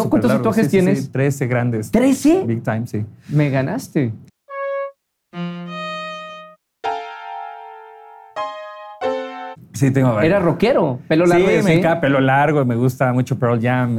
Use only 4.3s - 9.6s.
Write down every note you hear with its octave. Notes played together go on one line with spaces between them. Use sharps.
C#5
F3
D#5
A4 F5 G5 G#5 A#5
D#5 G#5 C6
C4 A4 C5 F#5